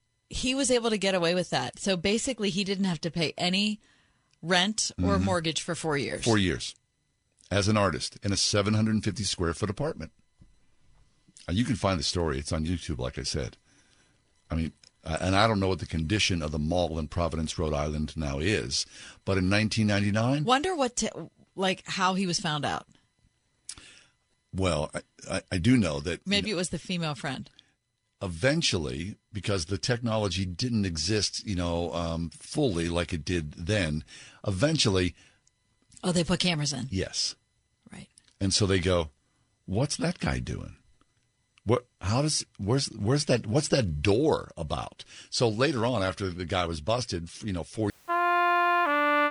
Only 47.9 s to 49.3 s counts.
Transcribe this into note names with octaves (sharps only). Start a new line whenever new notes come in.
F4
D4